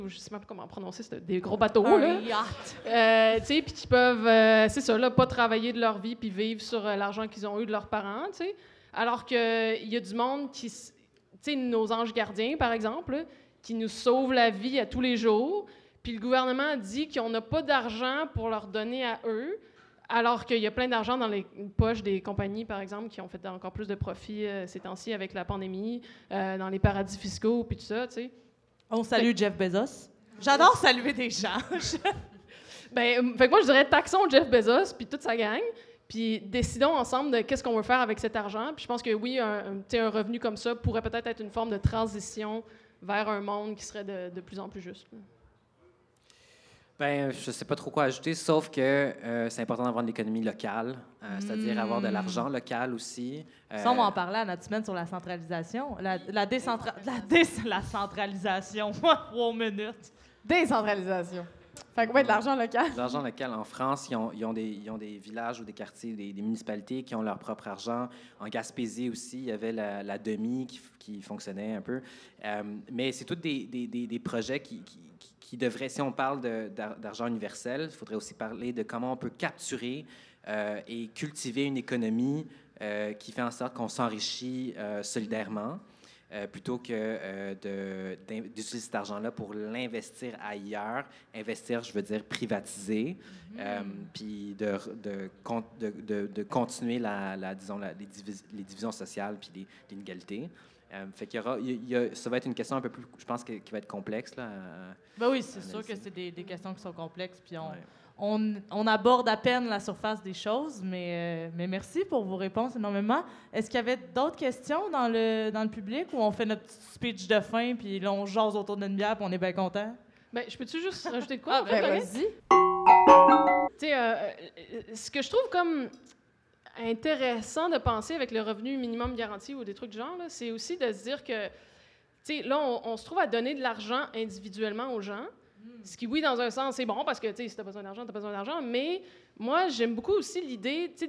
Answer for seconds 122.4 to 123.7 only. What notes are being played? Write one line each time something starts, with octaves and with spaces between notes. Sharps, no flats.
F#4 G5 B5 C#6
F#5 G5 A5 A#5
D#4 G4 C#5 A5 A#5 C#6
D4 G5 E6
F#5